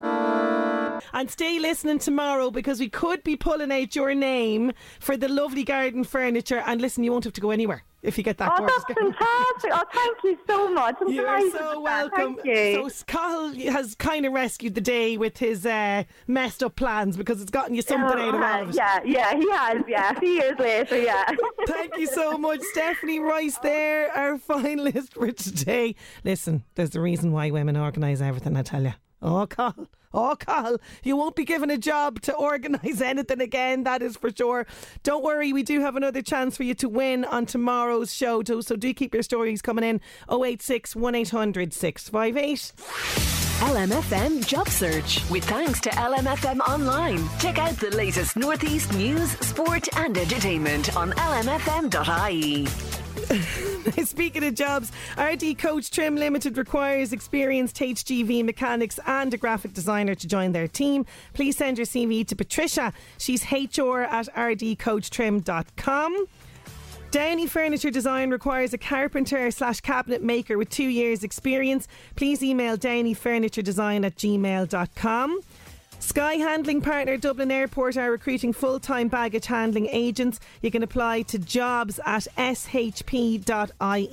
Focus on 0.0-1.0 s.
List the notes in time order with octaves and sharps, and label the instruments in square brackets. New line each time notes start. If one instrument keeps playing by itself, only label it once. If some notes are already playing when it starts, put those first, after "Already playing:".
[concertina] A3 A#3 D4 E4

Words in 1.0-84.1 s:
And stay listening tomorrow because we could be pulling out your name for the lovely garden furniture. And listen, you won't have to go anywhere if you get that Oh, that's fantastic! Oh, thank you so much. I'm You're so that. welcome. Thank you. So Carl has kind of rescued the day with his uh, messed up plans because it's gotten you something out of all of it. Yeah, yeah, he has. Yeah, a few years later. Yeah. Thank you so much, Stephanie Rice. There, our finalist for today. Listen, there's a reason why women organise everything. I tell you. Oh, Carl. Oh, Carl. You won't be given a job to organise anything again, that is for sure. Don't worry, we do have another chance for you to win on tomorrow's show, too, so do keep your stories coming in 086 1800 658. LMFM Job Search with thanks to LMFM Online. Check out the latest Northeast news, sport, and entertainment on lmfm.ie. Speaking of jobs, RD Coach Trim Limited requires experienced HGV mechanics and a graphic designer to join their team. Please send your CV to Patricia. She's HR at rdcoachtrim.com. Downey Furniture Design requires a carpenter slash cabinet maker with two years' experience. Please email downeyfurnituredesign at gmail.com. Sky Handling Partner Dublin Airport are recruiting full time baggage handling agents. You can apply to jobs at shp.ie.